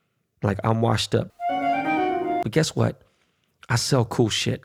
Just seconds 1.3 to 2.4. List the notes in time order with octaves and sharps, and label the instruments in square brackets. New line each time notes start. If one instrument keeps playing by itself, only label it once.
[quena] F5
[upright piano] C#4 [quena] F#5
[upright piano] C#4 [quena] F5
[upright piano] D4 [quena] G5
[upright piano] D#4 [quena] G5
[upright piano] F#4 [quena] F#5
[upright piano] F4
[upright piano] D#4 [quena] F5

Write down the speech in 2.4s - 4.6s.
But guess what? I sell cool shit.